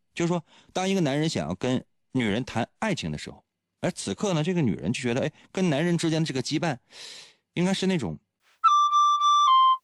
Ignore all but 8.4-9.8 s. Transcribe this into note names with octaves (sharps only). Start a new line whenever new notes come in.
E6
D6
D6
D6
C6